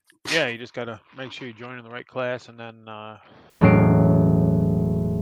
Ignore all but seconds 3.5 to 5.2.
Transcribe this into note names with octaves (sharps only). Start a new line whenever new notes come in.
E1 A2 F#3 C#4 C7 D7